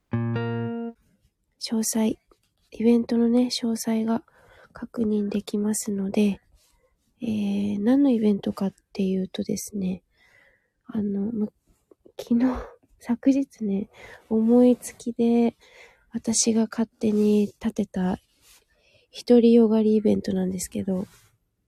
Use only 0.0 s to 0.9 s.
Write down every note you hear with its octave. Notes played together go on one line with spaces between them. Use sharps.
A#2
A#3